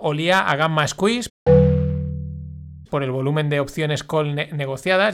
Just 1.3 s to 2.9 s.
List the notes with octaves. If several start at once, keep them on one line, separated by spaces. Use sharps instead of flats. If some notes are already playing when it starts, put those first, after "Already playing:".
E2 D3 F#3 B4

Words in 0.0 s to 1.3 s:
olía a Gamma Squeeze